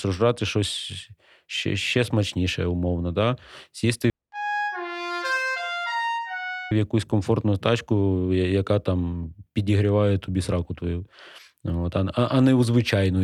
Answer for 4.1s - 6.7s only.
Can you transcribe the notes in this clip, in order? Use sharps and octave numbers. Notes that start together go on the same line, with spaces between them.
G#5
F4
C5
F5
A#5
F#5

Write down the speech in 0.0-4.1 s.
сожрати щось ще ще смачніше, умовно. да? Сісти